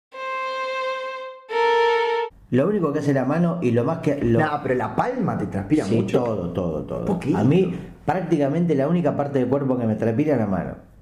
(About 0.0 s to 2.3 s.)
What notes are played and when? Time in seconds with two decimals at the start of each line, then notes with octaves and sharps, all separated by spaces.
0.16 C5
1.51 A4 A#4